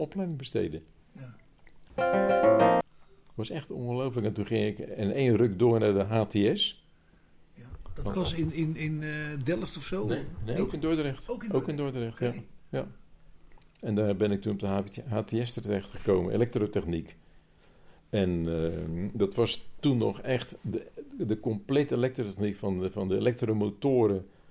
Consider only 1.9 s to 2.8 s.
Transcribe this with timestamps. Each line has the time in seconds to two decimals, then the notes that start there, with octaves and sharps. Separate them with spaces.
1.98 C4 F4
2.13 G3
2.29 C4 F4
2.43 A2
2.59 F3 A#3 D#4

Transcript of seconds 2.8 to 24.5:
was echt ongelooflijk. En toen ging ik in één ruk door naar de HTS. Dat was in, in, in uh, Delft of zo? Nee, nee ook in Dordrecht. Ook in Dordrecht, ook in Dordrecht ja. ja. En daar ben ik toen op de HTS terecht gekomen, elektrotechniek. En uh, dat was toen nog echt de, de complete elektrotechniek van de, van de elektromotoren